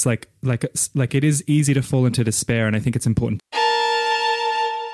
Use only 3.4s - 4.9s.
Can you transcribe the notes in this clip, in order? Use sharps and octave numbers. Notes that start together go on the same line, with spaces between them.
A#4 A5